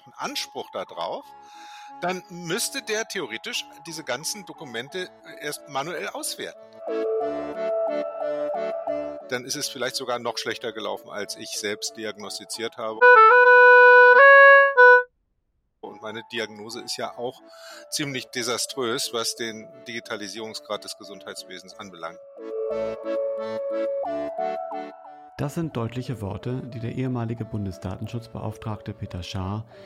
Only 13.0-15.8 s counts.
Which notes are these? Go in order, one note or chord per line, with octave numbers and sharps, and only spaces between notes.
B4
A4
B4
B4
B4
C#5
B4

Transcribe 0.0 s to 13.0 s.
einen Anspruch darauf, dann müsste der theoretisch diese ganzen Dokumente erst manuell auswerten. Dann ist es vielleicht sogar noch schlechter gelaufen, als ich selbst diagnostiziert habe.